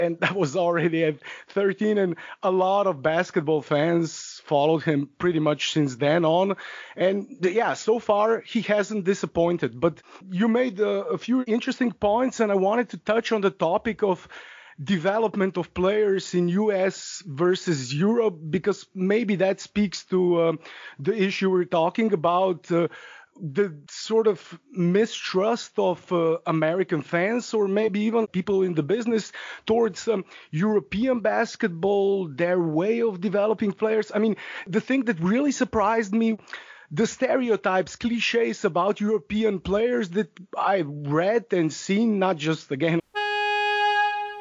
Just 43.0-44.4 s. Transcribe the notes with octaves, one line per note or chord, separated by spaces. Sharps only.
G#4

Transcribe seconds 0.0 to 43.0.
and that was already at 13. And a lot of basketball fans followed him pretty much since then on. And yeah, so far he hasn't disappointed. But you made uh, a few interesting points, and I wanted to touch on the topic of development of players in US versus Europe because maybe that speaks to uh, the issue we're talking about. Uh, the sort of mistrust of uh, American fans, or maybe even people in the business, towards um, European basketball, their way of developing players. I mean, the thing that really surprised me the stereotypes, cliches about European players that I've read and seen, not just again